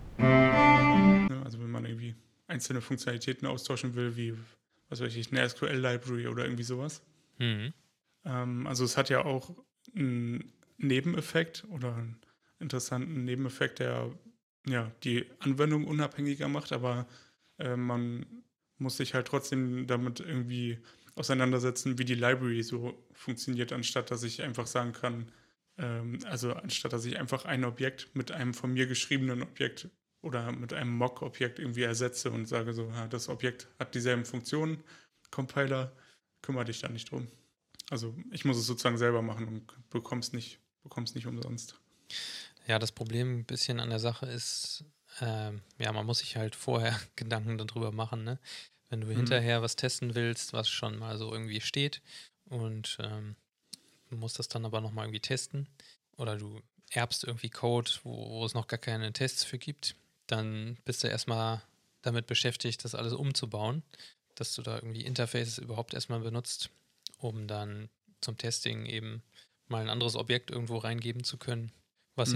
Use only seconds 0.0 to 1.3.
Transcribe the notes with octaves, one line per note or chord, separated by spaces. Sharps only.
C3
D4
G3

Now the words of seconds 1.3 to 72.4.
Ne? Also wenn man irgendwie einzelne Funktionalitäten austauschen will, wie was weiß ich, eine SQL-Library oder irgendwie sowas. Mhm. Ähm, also es hat ja auch einen Nebeneffekt oder einen interessanten Nebeneffekt, der ja die Anwendung unabhängiger macht, aber äh, man muss sich halt trotzdem damit irgendwie auseinandersetzen, wie die Library so funktioniert, anstatt dass ich einfach sagen kann, ähm, also anstatt dass ich einfach ein Objekt mit einem von mir geschriebenen Objekt oder mit einem Mock-Objekt irgendwie ersetze und sage so, ja, das Objekt hat dieselben Funktionen, Compiler, kümmere dich da nicht drum. Also ich muss es sozusagen selber machen und bekomme es nicht, bekomm's nicht umsonst. Ja, das Problem ein bisschen an der Sache ist, äh, ja, man muss sich halt vorher Gedanken darüber machen, ne? Wenn du mhm. hinterher was testen willst, was schon mal so irgendwie steht und ähm, musst das dann aber nochmal irgendwie testen oder du erbst irgendwie Code, wo, wo es noch gar keine Tests für gibt, dann bist du erstmal damit beschäftigt, das alles umzubauen, dass du da irgendwie Interfaces überhaupt erstmal benutzt, um dann zum Testing eben mal ein anderes Objekt irgendwo reingeben zu können, was mhm.